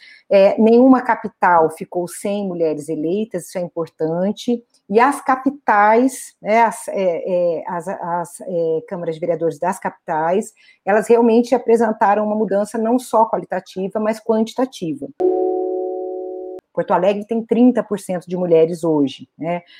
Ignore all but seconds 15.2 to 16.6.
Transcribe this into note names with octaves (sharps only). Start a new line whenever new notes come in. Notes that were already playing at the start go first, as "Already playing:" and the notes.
Already playing: E4 F#4 A4 C#5 F#5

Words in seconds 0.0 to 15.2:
é, nenhuma capital ficou sem mulheres eleitas, isso é importante, e as capitais, né, as, é, é, as, as é, câmaras de vereadores das capitais, elas realmente apresentaram uma mudança não só qualitativa, mas quantitativa.